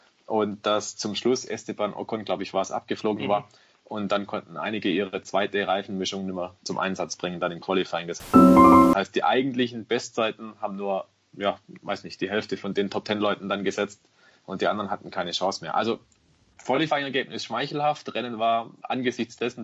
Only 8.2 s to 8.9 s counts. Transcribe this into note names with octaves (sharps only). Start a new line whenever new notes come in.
F#3 C4 E4 E6
C6
D6
C6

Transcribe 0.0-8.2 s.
und dass zum Schluss Esteban Ocon, glaube ich, war es, abgeflogen mhm. war und dann konnten einige ihre zweite Reifenmischung nicht mehr zum Einsatz bringen, dann im Qualifying. Das